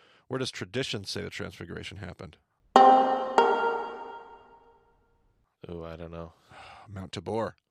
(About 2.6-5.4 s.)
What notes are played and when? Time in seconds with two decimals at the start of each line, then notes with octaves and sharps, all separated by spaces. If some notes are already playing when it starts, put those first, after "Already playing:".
2.76 C4
3.38 A#4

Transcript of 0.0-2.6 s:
Where does tradition say the Transfiguration happened?